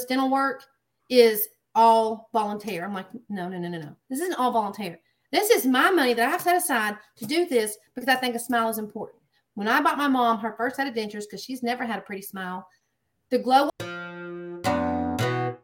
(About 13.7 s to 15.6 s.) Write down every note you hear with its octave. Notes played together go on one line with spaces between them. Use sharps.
F3
F2 B3 D4
B2 E3 B3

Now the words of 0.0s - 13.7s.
dental work is all volunteer. I'm like, no, no, no, no, no. This isn't all volunteer. This is my money that I've set aside to do this because I think a smile is important. When I bought my mom her first set of dentures, because she's never had a pretty smile, the glow